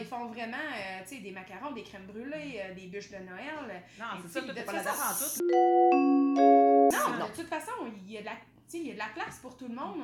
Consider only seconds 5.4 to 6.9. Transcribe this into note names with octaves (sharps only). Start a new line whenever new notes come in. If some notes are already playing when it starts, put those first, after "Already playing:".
Already playing: F4
B4 F#5
C#4
G#4 C#5 F5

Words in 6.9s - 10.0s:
Non, Non. de toute façon, il y a de la. Tu sais, il y a de la place pour tout le monde.